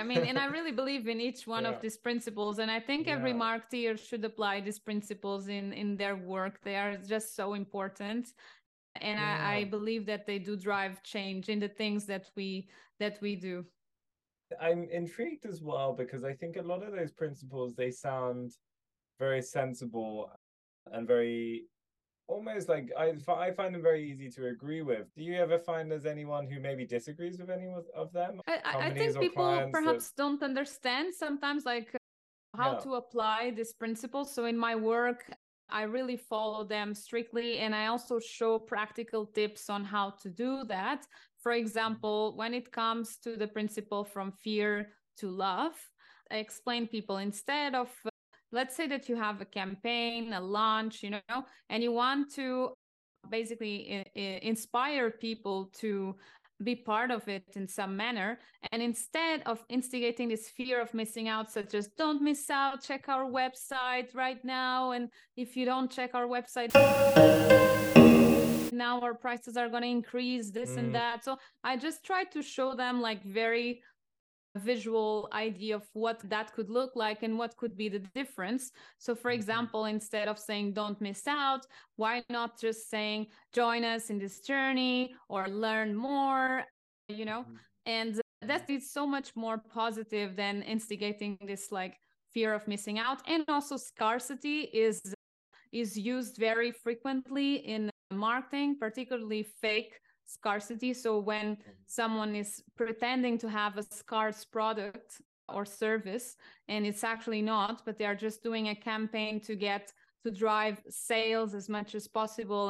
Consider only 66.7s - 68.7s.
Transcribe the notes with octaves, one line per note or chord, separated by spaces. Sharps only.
C#4
D#3
C5
D#2